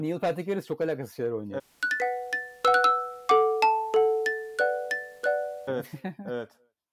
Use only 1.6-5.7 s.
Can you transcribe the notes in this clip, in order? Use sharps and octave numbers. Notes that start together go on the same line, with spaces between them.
F#6
A6
B4 F#5 B6
A6
B4 F#5 E6
F#6
E6
A4 F#5 D6
A5
A4 F#5
A6
B4 D5 F#5 F#6
A6
B4 D5 F#5 F#6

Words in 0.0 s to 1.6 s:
Neil Patrick Harris çok alakasız şeyler oynuyor.